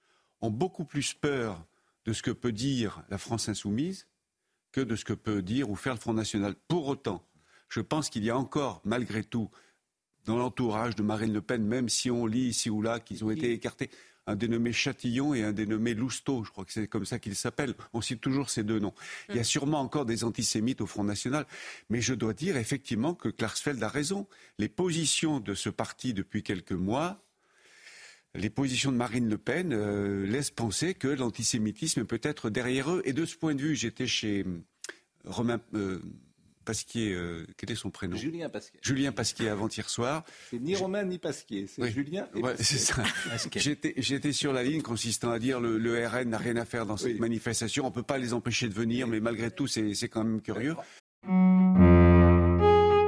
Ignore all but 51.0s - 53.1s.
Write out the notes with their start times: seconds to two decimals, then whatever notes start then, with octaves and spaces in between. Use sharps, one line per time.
51.25 F#3
51.77 F2
52.60 G#4